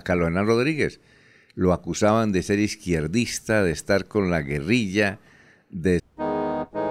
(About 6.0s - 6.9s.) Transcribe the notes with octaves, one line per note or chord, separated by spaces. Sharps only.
E2 D#3 G#3 B3 D#4
A2 E3 G#3 D#4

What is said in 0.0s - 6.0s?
Rodríguez. Lo acusaban de ser izquierdista, de estar con la guerrilla, de